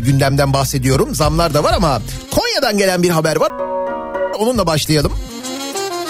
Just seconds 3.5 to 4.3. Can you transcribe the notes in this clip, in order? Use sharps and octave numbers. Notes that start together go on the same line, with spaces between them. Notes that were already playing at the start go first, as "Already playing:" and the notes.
Already playing: B3 C#5
F#3 D#5
A#3 D#4 A#4
F#3 A#4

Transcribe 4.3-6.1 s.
Onunla başlayalım.